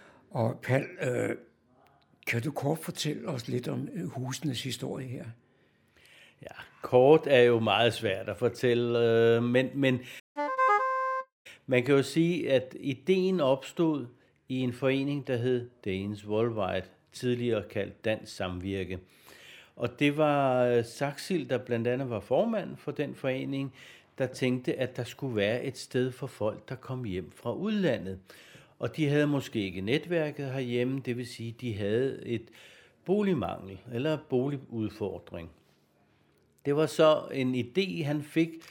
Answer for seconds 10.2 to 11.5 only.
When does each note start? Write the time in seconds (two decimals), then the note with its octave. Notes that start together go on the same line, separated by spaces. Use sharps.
10.37 D4
10.47 C5
10.58 C5
10.68 G#4
10.79 C5